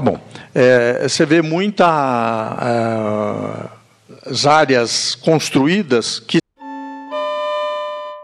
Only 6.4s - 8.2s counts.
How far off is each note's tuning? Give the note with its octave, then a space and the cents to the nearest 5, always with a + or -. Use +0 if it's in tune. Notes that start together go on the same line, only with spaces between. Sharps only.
C#4 -25 A5 +0
D5 +30 B5 +40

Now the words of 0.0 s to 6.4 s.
bom. É, você vê muitas é, áreas construídas que